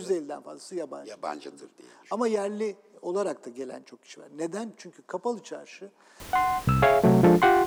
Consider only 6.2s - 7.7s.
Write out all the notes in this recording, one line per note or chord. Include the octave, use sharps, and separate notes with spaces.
F#5 C6
C2 E6
G#4 C#5 E5 F5
C3 F#3 A3
F3 G#3 D4 F4 A4
F4 G4 F#5 C6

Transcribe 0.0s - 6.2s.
%50'den fazlası yabancı. yabancıdır diye. Ama yerli olarak da gelen çok kişi var. Neden? Çünkü kapalı çarşı